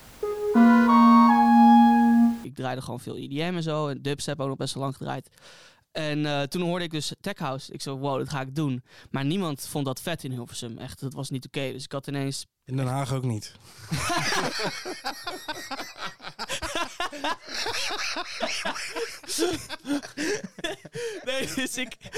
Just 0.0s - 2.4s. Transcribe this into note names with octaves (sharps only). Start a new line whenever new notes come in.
G#4
A#3 F4 B4
D#4 A#5 C#6
G#5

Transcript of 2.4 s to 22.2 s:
Ik draaide gewoon veel EDM en zo. En dubstep ook nog best wel lang gedraaid. En uh, toen hoorde ik dus Tech House. Ik zo, wow, dat ga ik doen. Maar niemand vond dat vet in Hilversum. Echt, dat was niet oké. Okay. Dus ik had ineens... In Den Haag ook niet. nee, dus ik,